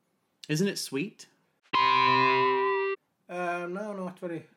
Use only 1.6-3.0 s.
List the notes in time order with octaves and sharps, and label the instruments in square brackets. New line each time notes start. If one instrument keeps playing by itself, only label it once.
[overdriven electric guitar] G4 C6 [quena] B5